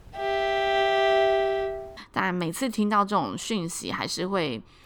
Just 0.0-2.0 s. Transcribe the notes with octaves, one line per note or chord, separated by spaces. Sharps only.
G4 E5